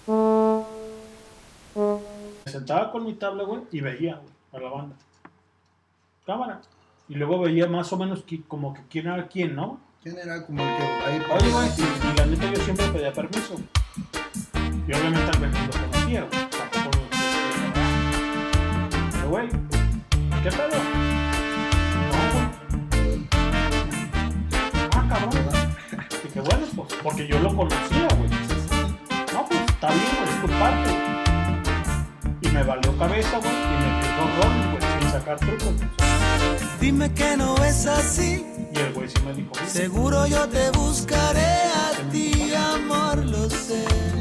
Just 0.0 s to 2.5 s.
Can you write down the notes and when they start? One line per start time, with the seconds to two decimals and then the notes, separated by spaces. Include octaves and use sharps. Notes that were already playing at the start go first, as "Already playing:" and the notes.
0.09 A3
1.77 G#3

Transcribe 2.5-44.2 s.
sentaba con mi tabla, güey, y veía, güey, a la banda. Cámara. Y luego veía más o menos como que quién era quién, ¿no? ¿Quién era como el que ahí Oye, güey, y, y la neta yo siempre pedía permiso. Y obviamente al menos lo conocía, güey. Tampoco lo Pero, güey, ¿qué pedo? No, güey. Ah, cabrón. Dije, bueno, pues, porque yo lo conocía, güey. No, pues, está bien, güey, es tu parte, güey. Y me valió cabeza, güey, y me dio dos roles, güey, sin sacar trucos. Dime que no es así. Y el güey sí me dijo. Seguro yo te buscaré a ti, amor, lo sé.